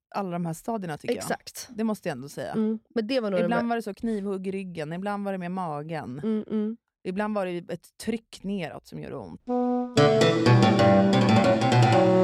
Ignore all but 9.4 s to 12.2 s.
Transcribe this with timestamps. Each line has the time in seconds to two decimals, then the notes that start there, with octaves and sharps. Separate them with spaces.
9.49 B3
9.97 D3 A3
10.21 E3
10.46 B2 G3
10.62 A2
10.79 G2
11.13 C3
11.21 B2
11.29 A2
11.36 G2
11.44 F#2
11.61 C3
11.72 B2
11.82 A2
11.92 G2 F#3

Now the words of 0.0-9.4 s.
alla de här stadierna tycker jag. Exakt. Det måste jag ändå säga. Mm. Men det var nog Ibland det var det så knivhugg i ryggen, ibland var det med magen. mm, mm. Ibland var det ett tryck neråt som gjorde ont.